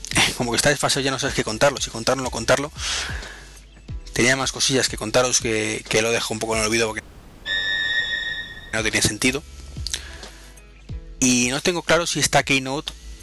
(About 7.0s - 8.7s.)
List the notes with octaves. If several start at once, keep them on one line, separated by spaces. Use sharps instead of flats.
A6 A#6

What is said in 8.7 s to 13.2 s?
no tenía sentido. Y no tengo claro si esta Keynote,